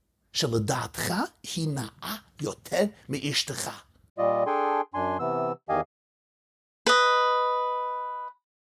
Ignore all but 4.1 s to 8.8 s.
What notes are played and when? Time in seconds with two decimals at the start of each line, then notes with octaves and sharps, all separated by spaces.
4.18 A#2 G3 F4 D5 D#5
4.46 D4 G#4 A4 G5 G#5 C6
4.94 F#2 D4 G#5 C6
5.20 C3 E3 B3 E6
5.69 E2 D#3 G4 D#5 F5 G#5
6.87 B4 D#5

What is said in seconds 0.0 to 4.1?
שלדעתך היא נאה יותר מאשתך.